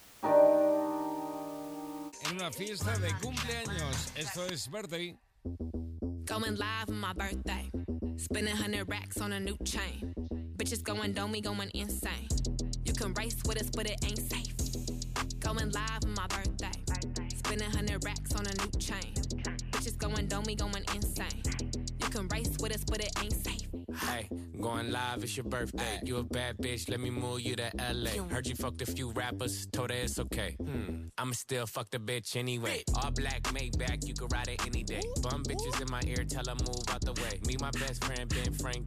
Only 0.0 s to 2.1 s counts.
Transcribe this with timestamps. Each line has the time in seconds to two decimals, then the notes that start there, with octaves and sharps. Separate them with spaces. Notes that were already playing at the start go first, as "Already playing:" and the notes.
0.23 D#3 D4 D#4 G4